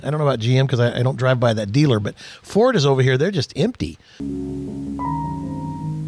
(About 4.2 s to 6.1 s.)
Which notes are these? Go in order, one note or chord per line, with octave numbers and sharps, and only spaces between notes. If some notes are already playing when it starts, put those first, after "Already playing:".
Already playing: C#2
F#3
C#3
C#2
C#2
B5
D#3 A#5
F#2
G#1
G#1
D#3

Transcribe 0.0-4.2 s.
I don't know about GM because I, I don't drive by that dealer, but Ford is over here. They're just empty.